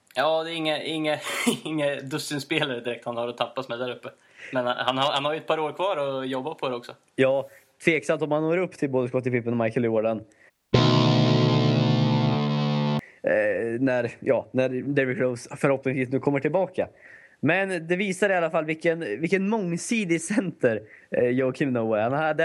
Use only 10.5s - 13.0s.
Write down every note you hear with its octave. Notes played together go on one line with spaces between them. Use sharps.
D2 B2 D#3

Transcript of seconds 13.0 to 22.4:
eh, när, ja, när Derrick Rose förhoppningsvis nu kommer tillbaka. Men det visar i alla fall vilken, vilken mångsidig center eh, Joakim Noah Han hade